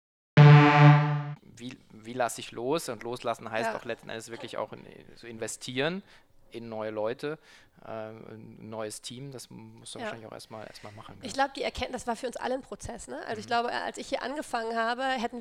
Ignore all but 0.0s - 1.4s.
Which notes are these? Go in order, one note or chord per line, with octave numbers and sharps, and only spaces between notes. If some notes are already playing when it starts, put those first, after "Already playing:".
D3